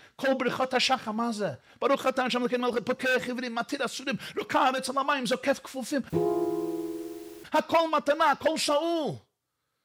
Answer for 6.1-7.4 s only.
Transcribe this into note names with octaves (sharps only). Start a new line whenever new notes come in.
E3 E4 F4 G#4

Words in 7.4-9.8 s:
הכל מתנה, הכל שאול.